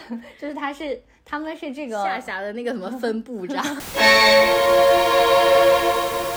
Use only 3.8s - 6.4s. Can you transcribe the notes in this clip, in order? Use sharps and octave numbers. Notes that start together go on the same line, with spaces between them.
A3 C#5 A5 A#6 C#7 D7
F4 A#4 C#5